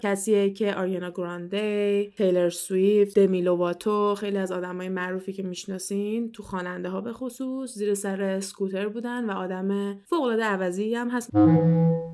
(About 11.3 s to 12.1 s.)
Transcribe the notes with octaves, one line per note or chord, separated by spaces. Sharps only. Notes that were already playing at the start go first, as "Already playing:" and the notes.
G#2
E3
E3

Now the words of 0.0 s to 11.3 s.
کسیه که آریانا گرانده تیلر سویفت دمی لوواتو خیلی از آدمای معروفی که می‌شناسین تو خواننده ها به خصوص زیر سر سکوتر بودن و آدم فوق العاده عوضی هم هست